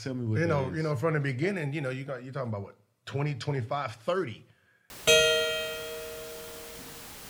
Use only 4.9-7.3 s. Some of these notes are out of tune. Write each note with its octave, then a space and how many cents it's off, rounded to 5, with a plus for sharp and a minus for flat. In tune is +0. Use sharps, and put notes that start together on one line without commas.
A#4 +0 D#5 +30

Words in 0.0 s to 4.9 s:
Tell me what you know, is. you know, from the beginning, you know, you got you talking about what 20, 25, 30.